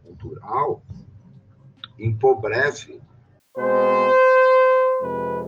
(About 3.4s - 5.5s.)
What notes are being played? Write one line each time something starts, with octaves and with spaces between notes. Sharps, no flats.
B2 G#3 C4 C5
F2 C3 G#3 B4